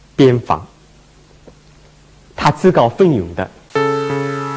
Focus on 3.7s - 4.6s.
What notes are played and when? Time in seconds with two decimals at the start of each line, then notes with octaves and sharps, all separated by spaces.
3.75 C#3 A4
4.10 C#3